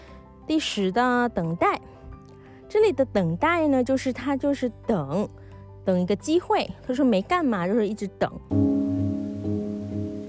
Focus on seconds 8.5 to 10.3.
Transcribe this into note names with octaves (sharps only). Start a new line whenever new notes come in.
G#2 C#4
G#2
G#2
G#2